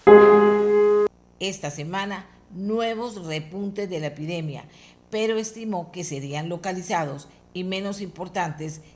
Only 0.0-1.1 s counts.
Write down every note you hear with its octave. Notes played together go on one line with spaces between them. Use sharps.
G#3 G#4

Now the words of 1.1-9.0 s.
esta semana nuevos repuntes de la epidemia, pero estimó que serían localizados y menos importantes